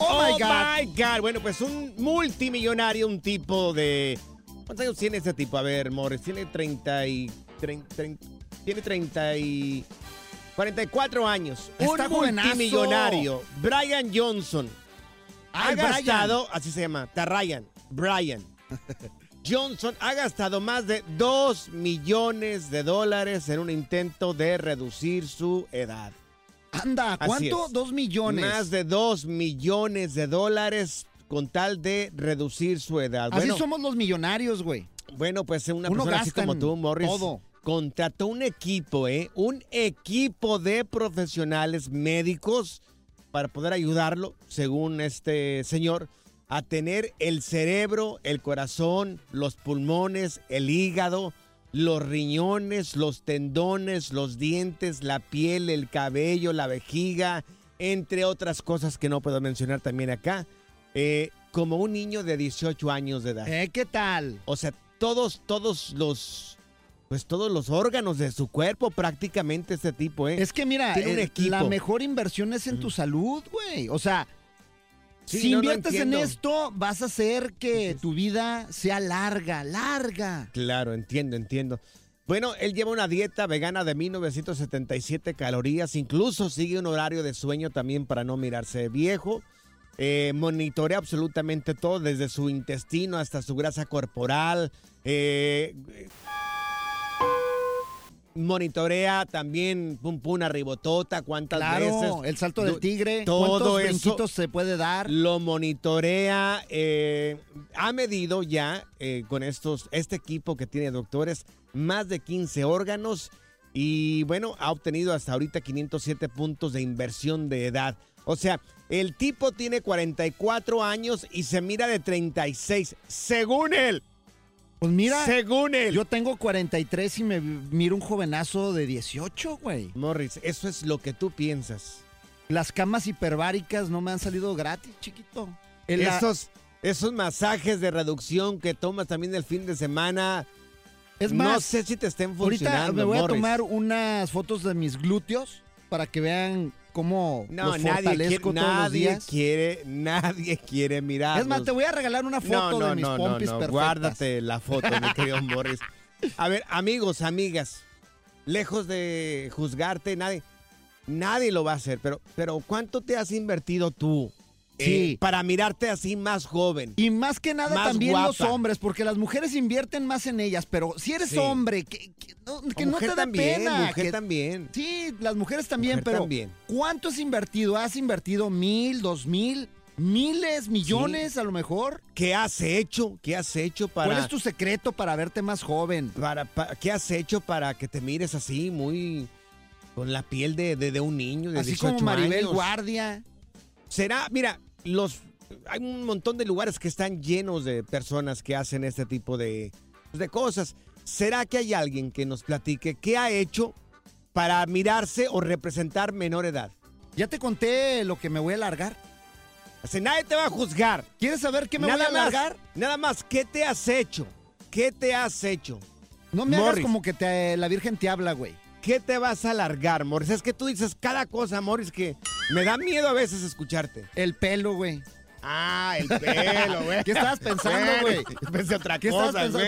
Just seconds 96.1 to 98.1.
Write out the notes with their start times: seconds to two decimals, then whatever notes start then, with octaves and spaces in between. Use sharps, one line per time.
96.26 G#5 D6
97.21 B4 C6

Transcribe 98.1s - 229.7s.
monitorea también pum pum una ribotota, cuántas Claro, veces. el salto del tigre, Todo ¿cuántos eso se puede dar? lo monitorea. eh, ha medido ya eh, con estos, este equipo que tiene doctores más de 15 órganos Y bueno, ha obtenido hasta ahorita 507 puntos de inversión de edad. O sea, el tipo tiene 44 años y se mira de 36, según él. Pues mira, según él. Yo tengo 43 y me miro un jovenazo de 18, güey. Morris, eso es lo que tú piensas. Las camas hiperbáricas no me han salido gratis, chiquito. En la- Esos, esos masajes de reducción que tomas también el fin de semana. Es no más, sé si te estén funcionando. Ahorita me voy a tomar unas fotos de mis glúteos para que vean cómo No, los nadie, quiere, los nadie días. quiere, nadie quiere mirar. Es más, te voy a regalar una foto de mis pompis perfectas. Guárdate la foto, mi querido Morris. A ver, amigos, amigas, lejos de juzgarte, nadie, nadie lo va a hacer, pero, pero ¿cuánto te has invertido tú Sí. eh, para mirarte así más joven? Y más que nada Más también los hombres, porque las mujeres invierten más en ellas, pero si eres Sí. hombre, que, que no, que te dé también, pena. mujer que- también. Sí, las mujeres también, Mujer pero también. ¿cuánto has invertido? ¿Has invertido mil, dos mil, miles, millones a lo mejor? ¿Qué has hecho? ¿Qué has hecho para ¿Cuál es tu secreto para verte más joven? para, pa- ¿Qué has hecho para que te mires así, muy con la piel de, de- de un niño de Así 18 como Maribel años? Guardia. Será, mira, los hay un montón de lugares que están llenos de personas que hacen este tipo de, de cosas. ¿Será que hay alguien que nos platique qué ha hecho para mirarse o representar menor edad? Ya te conté lo que me voy a largar. Así, nadie te va a juzgar. ¿Quieres saber qué me nada voy a más- largar? Nada más, ¿qué te has hecho? ¿Qué te has hecho? No me hagas como que te, la Virgen te habla, güey. ¿Qué te vas a largar, Morris? Es que tú dices cada cosa, Morris, que me da miedo a veces escucharte. El pelo, güey. Ah, el pelo, güey. ¿Qué estabas pensando, güey? Pensé otra ¿Qué estabas cosa, pensando?